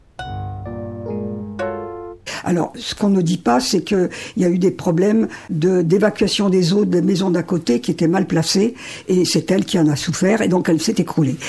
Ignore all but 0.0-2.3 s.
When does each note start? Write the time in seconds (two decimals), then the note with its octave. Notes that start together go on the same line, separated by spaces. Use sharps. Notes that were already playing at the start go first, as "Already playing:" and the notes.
0.19 G1 C2 G2 F#5
0.66 G2 A#2 D5
1.06 G#3 G#4 A#4
1.59 F4 F#4 A4 C#5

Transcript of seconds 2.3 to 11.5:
Alors, ce qu'on ne dit pas, c'est qu'il y a eu des problèmes de d'évacuation des eaux des maisons d'à côté qui étaient mal placées et c'est elle qui en a souffert et donc elle s'est écroulée.